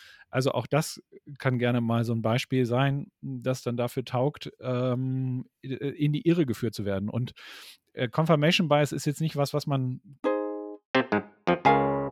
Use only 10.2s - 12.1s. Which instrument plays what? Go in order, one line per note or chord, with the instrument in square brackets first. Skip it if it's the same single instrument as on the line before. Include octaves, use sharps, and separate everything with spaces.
[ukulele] D#4 G#4 C5
[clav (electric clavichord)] C3 C4
G#2 G#3
F2 F3
[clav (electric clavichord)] C#2 C#3 [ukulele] A#4 F5 G#5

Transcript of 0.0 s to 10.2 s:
Also auch das kann gerne mal so ein Beispiel sein, das dann dafür taugt, ähm, in die Irre geführt zu werden. Und äh, Confirmation Bias ist jetzt nicht was, was man